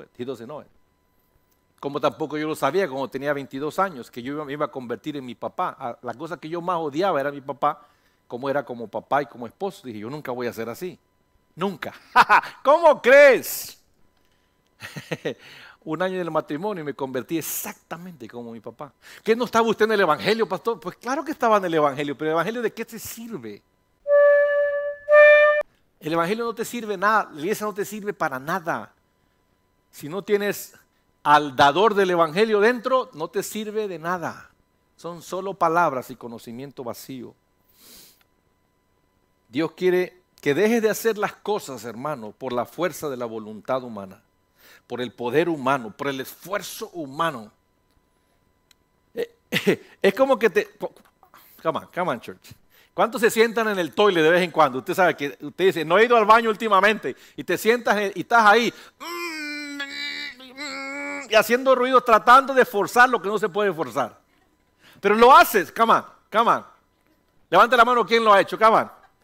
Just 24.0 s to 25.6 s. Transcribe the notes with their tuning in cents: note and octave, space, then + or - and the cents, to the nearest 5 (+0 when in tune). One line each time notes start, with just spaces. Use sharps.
D5 -30
D5 +20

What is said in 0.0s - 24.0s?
it. He doesn't know it. Como tampoco yo lo sabía cuando tenía 22 años, que yo me iba a convertir en mi papá. La cosa que yo más odiaba era mi papá, como era como papá y como esposo. Dije, yo nunca voy a ser así. Nunca. ¿Cómo crees? Un año del matrimonio y me convertí exactamente como mi papá. ¿Qué no estaba usted en el Evangelio, pastor? Pues claro que estaba en el Evangelio, pero el Evangelio de qué te sirve?